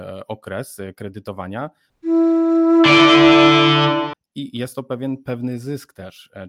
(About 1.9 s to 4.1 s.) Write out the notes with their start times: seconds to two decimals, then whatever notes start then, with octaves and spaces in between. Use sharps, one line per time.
2.04 E4
2.85 D3 D5